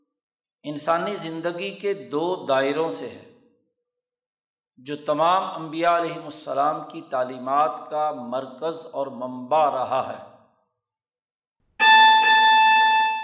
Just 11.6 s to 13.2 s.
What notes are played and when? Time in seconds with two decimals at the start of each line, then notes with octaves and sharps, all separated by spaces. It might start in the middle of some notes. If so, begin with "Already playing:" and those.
11.80 A5
12.23 A5